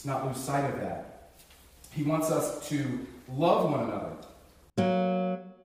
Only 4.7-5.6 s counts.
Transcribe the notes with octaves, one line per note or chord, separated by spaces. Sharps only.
F#3 A#3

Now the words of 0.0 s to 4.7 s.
not lose sight of that. He wants us to love one another